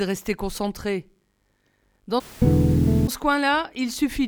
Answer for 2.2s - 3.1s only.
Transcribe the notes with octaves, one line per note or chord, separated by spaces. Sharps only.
E1 E2 D3 B3
A3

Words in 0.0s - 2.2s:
de rester concentré. Dans